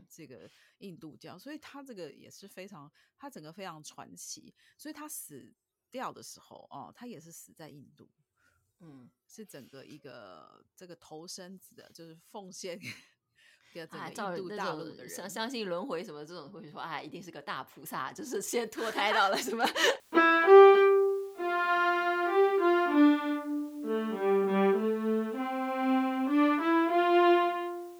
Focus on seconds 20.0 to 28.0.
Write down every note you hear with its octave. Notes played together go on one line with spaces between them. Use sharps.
E4
G4
F4
G4
F4
D4
A3
G3
G3
A3
C4
D4
E4
F4